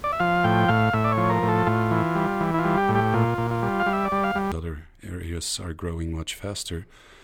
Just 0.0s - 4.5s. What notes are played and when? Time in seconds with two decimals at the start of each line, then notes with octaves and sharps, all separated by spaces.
0.04 D5
0.13 E5
0.20 F3 F5
0.44 A2 G5
0.68 A2 F5
0.93 A2 E5
1.04 D5
1.12 C#5
1.18 F3
1.30 A#4
1.43 A2
1.49 A4
1.67 A2 F4
1.91 E3
2.15 G3
2.41 E3
2.54 E4
2.59 F4
2.65 G3
2.77 G4
2.89 A2
2.95 G4
3.14 A#2 F4
3.38 A#2
3.51 F4
3.63 G3
3.80 F5
3.86 G3
3.93 E5
4.05 D5
4.12 G3
4.24 F5
4.35 G3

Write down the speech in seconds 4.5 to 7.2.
other areas are growing much faster.